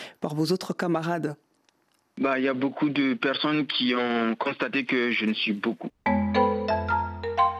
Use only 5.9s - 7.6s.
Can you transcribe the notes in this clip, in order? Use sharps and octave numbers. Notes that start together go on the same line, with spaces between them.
F2 G#3 B3 C#5
B3 A4 B4 C5 G5 B5
F2 E5
F2 A#5 F6
A#4
F5 G5 C6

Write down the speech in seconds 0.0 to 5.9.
par vos autres camarades? Bah, il y a beaucoup de personnes qui ont constaté que je ne suis beaucoup,